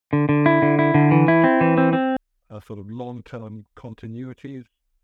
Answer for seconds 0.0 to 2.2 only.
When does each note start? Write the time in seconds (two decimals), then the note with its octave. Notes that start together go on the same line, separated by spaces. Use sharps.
0.13 D3
0.29 D3
0.46 E4
0.62 D3
0.79 E4
0.94 D3
1.11 E3
1.28 E4
1.44 C4
1.61 E3
1.78 C4
1.93 C4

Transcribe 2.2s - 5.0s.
a sort of long-term continuities.